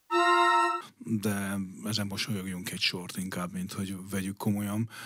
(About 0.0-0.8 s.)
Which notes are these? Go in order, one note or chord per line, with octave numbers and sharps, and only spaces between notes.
F4 A#5 E6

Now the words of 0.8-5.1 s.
de ezen mosolyogjunk egy sort inkább, mint hogy vegyük komolyan,